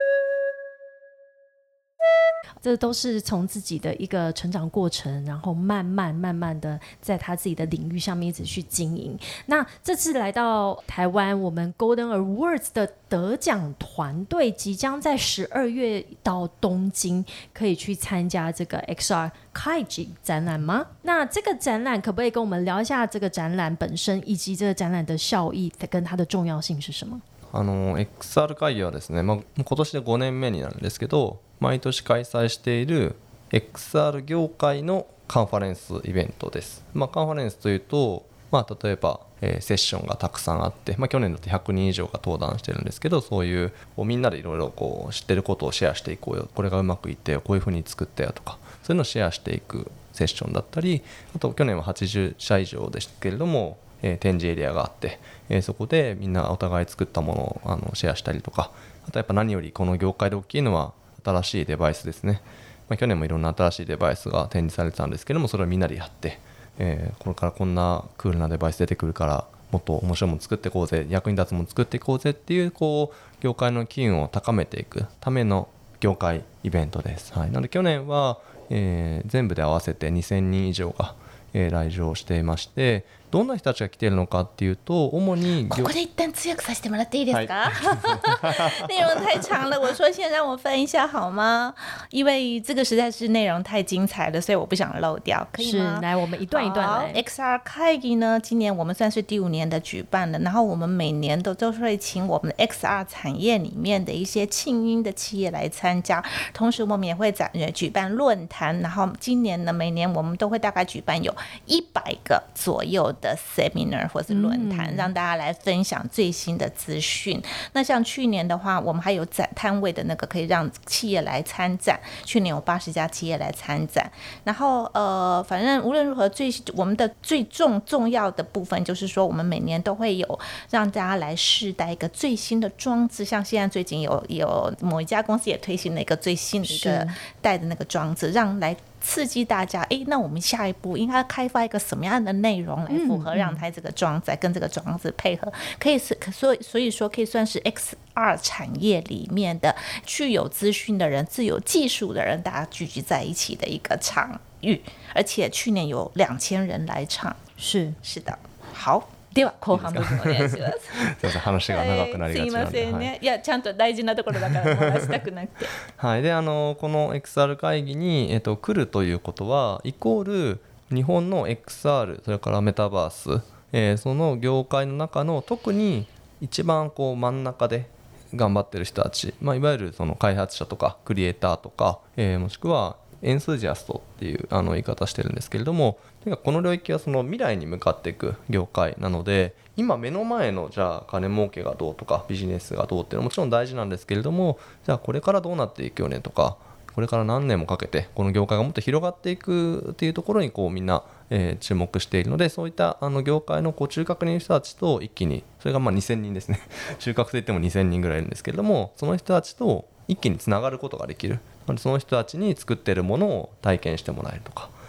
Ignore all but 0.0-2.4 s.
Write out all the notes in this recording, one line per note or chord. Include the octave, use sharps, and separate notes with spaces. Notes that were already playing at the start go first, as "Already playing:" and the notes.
Already playing: C#5
E5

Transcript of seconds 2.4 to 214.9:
这都是从自己的一个成长过程，然后慢慢慢慢的在他自己的领。领域上面一直去经营。那这次来到台湾，我们 Golden Awards 的得奖团队即将在十二月到东京，可以去参加这个 XR Kaiji 展览吗？那这个展览可不可以跟我们聊一下这个展览本身，以及这个展览的效益跟它的重要性是什么？あの XR 会議はですね、ま今年で五年目になるんですけど、毎年開催している XR 行業のカンファレンスイベントです。まあ、カンファレンスというと、まあ、例えば、えー、セッションがたくさんあって、まあ、去年だと100人以上が登壇してるんですけどそういうみんなでいろいろこう知ってることをシェアしていこうよこれがうまくいったよこういうふうに作ったよとかそういうのをシェアしていくセッションだったり あと去年は80社以上でしたけれども、えー、展示エリアがあって、えー、そこでみんなお互い作ったものをあのシェアしたりとかあとやっぱ何よりこの業界で大きいのは新しいデバイスですね。まあ、去年もいろんな新しいデバイスが展示されてたんですけどもそれをみんなでやって、えー、これからこんなクールなデバイス出てくるからもっと面白いもの作っていこうぜ役に立つもの作っていこうぜっていうこう業界の機運を高めていくための 業界イベントです、はい、なので去年は、えー、全部で合わせて2000人以上が、えー、来場していまして、どんな人たちが来てるのかっていうと、主にここで一旦強くさせてもらっていいですか？内容太长了，我说先让我翻一下好吗？因为这个实在是内容太精彩了，所以我不想漏掉，可以吗？来，我们一段一段来。XR 会 i 呢，今年我们算是第五年的举办了，然后我们每年都都会请我们 XR 产业里面的一些庆英的企业来参加，同时我们也会展举办论坛，然后今年呢，每年我们都会大概举办有一百个左右。的 seminar 或是论坛，让大家来分享最新的资讯。那像去年的话，我们还有展摊位的那个，可以让企业来参展。去年有八十家企业来参展。然后呃，反正无论如何，最我们的最重重要的部分就是说，我们每年都会有让大家来试戴一个最新的装置。像现在最近有有某一家公司也推行了一个最新的一个戴的那个装置，让来。刺激大家，哎，那我们下一步应该开发一个什么样的内容来符合让它这个庄子跟这个庄子配合，可以是，所以所以说可以算是 X 二产业里面的具有资讯的人、自有技术的人，大家聚集在一起的一个场域，而且去年有两千人来唱，是是的，好。では後半部分お願いします。すみません話が長くなりがちなんで。はい、すいませんね。はい、いやちゃんと大事なところだから漏らしたくなくて。はい。であのこの XR 会議にえっと来るということはイコール 日本の XR それからメタバース、えー、その業界の中の特に 一番こう真ん中で頑張ってる人たち、まあ、いわゆるその開発者とかクリエイターとか、えー、もしくはエンスジアストっていうあの言い方してるんですけれどもかこの領域はその未来に向かっていく業界なので今目の前のじゃあ金儲けがどうとかビジネスがどうっていうのはもちろん大事なんですけれどもじゃあこれからどうなっていくよねとか これから何年もかけてこの業界がもっと広がっていくっていうところにこうみんな、え注目しているのでそういったあの業界のこう中核にいる人たちと一気にそれがま2000人ですね 中核といっても2000人ぐらいいるんですけれどもその人たちと一気につながることができる その人たちに作ってるものを体験してもらえるとか